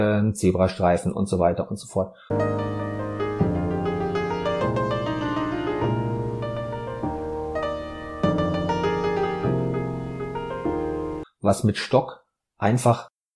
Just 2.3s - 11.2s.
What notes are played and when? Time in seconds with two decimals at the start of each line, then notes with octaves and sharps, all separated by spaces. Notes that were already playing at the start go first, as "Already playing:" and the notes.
Already playing: G#2 D#3 A#3 D4
2.40 D#5
2.59 D5
2.79 D5
2.99 C5
3.20 G#4
3.39 G1 F2 D3 G4
3.55 F4
3.71 G4
3.85 G#4
4.00 G4
4.15 G#4
4.30 A#4
4.46 D5
4.60 C2 A#2 G#3 C5
4.76 C5
4.91 D5
5.06 D#4
5.21 D4
5.36 D#4
5.52 F4
5.67 G#4
5.81 C2 A#2 G#3 A#4
6.42 D5
6.56 D5
6.72 A#4
6.87 C5
7.03 D#2 D#3 A#3
7.55 D#5
7.63 D5
8.23 G1 F2 D#3 D5
8.38 D5
8.54 D5
8.69 A#4
8.84 G#4
9.04 G#4
9.16 G4
9.23 G#4
9.43 C2 C3 F3 A#3 G#4
9.74 G#4
10.20 G#4
10.35 A#4
10.50 C5
10.64 D#2 D#3 A#3 F4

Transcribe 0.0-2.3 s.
einen Zebrastreifen und so weiter und so fort.